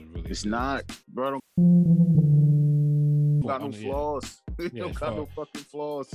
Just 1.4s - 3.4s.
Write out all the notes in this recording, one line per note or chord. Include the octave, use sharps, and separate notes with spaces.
F3
E3
D3